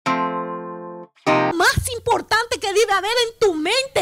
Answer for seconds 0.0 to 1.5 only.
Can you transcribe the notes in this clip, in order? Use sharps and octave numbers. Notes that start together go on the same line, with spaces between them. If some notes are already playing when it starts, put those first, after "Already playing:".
F3 A3 C4
C3 F3 A#3 D#4 G4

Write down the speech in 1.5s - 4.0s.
más importante que debe haber en tu mente.